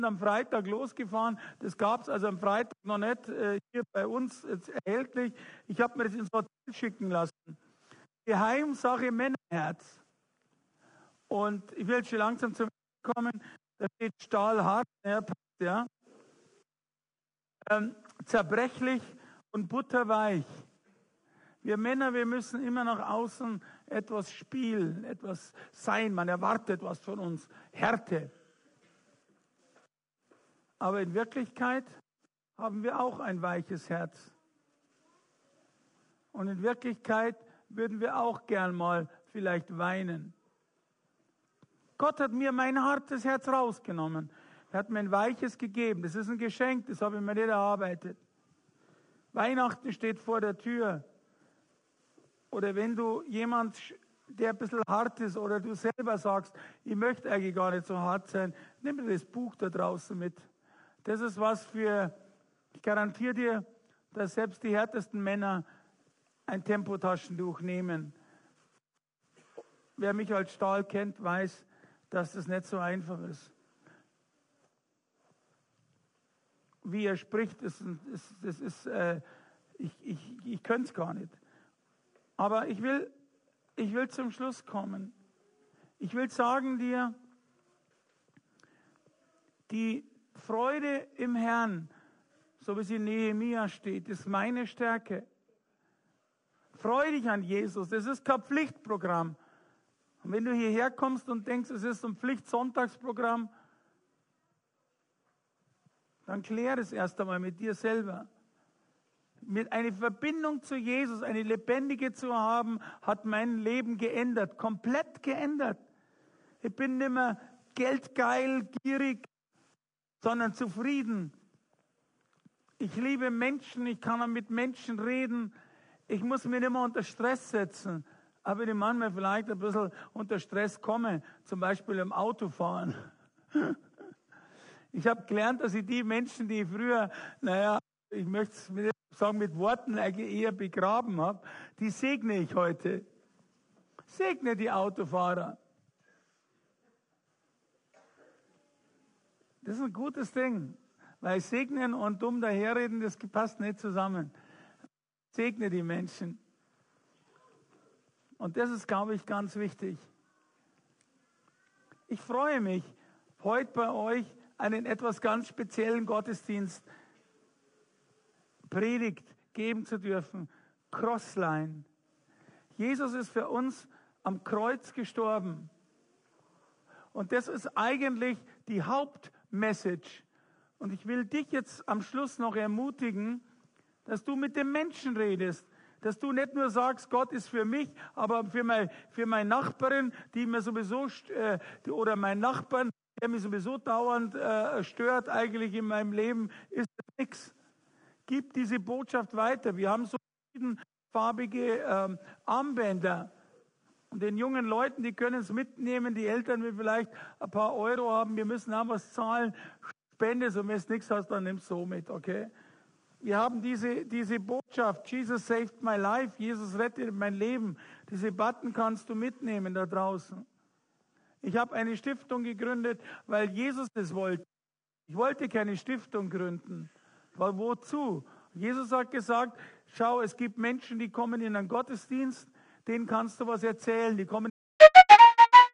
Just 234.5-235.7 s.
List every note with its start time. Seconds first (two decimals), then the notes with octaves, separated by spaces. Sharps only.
234.81 D#5
234.95 F#5
235.10 G#5
235.19 A#5
235.39 A#5
235.53 B5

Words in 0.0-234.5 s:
am Freitag losgefahren, das gab es also am Freitag noch nicht äh, hier bei uns erhältlich. Ich habe mir das ins Hotel schicken lassen. Geheimsache Männerherz. Und ich will schon langsam zum kommen. Da steht stahlhart, ja, ja. Ähm, zerbrechlich und butterweich. Wir Männer, wir müssen immer nach außen etwas spielen, etwas sein. Man erwartet was von uns. Härte. Aber in Wirklichkeit haben wir auch ein weiches Herz. Und in Wirklichkeit würden wir auch gern mal vielleicht weinen. Gott hat mir mein hartes Herz rausgenommen. Er hat mir ein weiches gegeben. Das ist ein Geschenk, das habe ich mir nicht erarbeitet. Weihnachten steht vor der Tür. oder wenn du jemand, der ein bisschen hart ist oder du selber sagst, ich möchte eigentlich gar nicht so hart sein, nimm dir das Buch da draußen mit. Das ist was für, ich garantiere dir, dass selbst die härtesten Männer ein Tempotaschentuch nehmen. Wer mich als Stahl kennt, weiß, dass das nicht so einfach ist. Wie er spricht, das ist, das ist äh, ich, ich, ich könnte es gar nicht. Aber ich will, ich will zum Schluss kommen. Ich will sagen dir, die Freude im Herrn, so wie sie in Nehemia steht, ist meine Stärke. Freu dich an Jesus. Das ist kein Pflichtprogramm. Und wenn du hierher kommst und denkst, es ist ein Pflichtsonntagsprogramm, dann klär es erst einmal mit dir selber mit eine Verbindung zu Jesus, eine lebendige zu haben, hat mein Leben geändert, komplett geändert. Ich bin nicht mehr geldgeil, gierig, sondern zufrieden. Ich liebe Menschen, ich kann mit Menschen reden. Ich muss mich nicht mehr unter Stress setzen. Aber wenn ich manchmal vielleicht ein bisschen unter Stress komme, zum Beispiel im Autofahren. Ich habe gelernt, dass ich die Menschen, die früher, naja, ich möchte es sagen, mit Worten eher begraben habe, die segne ich heute. Segne die Autofahrer. Das ist ein gutes Ding, weil segnen und dumm daherreden, das passt nicht zusammen. Segne die Menschen. Und das ist, glaube ich, ganz wichtig. Ich freue mich, heute bei euch einen etwas ganz speziellen Gottesdienst Predigt geben zu dürfen. Crossline. Jesus ist für uns am Kreuz gestorben. Und das ist eigentlich die Hauptmessage. Und ich will dich jetzt am Schluss noch ermutigen, dass du mit dem Menschen redest. Dass du nicht nur sagst, Gott ist für mich, aber für, mein, für meine Nachbarin, die mir sowieso, äh, oder mein Nachbarn, der mich sowieso dauernd äh, stört eigentlich in meinem Leben, ist nichts gib diese Botschaft weiter. Wir haben so farbige ähm, Armbänder. Und den jungen Leuten, die können es mitnehmen. Die Eltern, die vielleicht ein paar Euro haben, wir müssen auch was zahlen. Spende, so wenn du nichts hast, dann nimmst du so mit, okay? Wir haben diese, diese Botschaft, Jesus saved my life, Jesus rettet mein Leben. Diese Button kannst du mitnehmen da draußen. Ich habe eine Stiftung gegründet, weil Jesus es wollte. Ich wollte keine Stiftung gründen. Weil wozu? Jesus hat gesagt, schau, es gibt Menschen, die kommen in einen Gottesdienst, denen kannst du was erzählen. Die kommen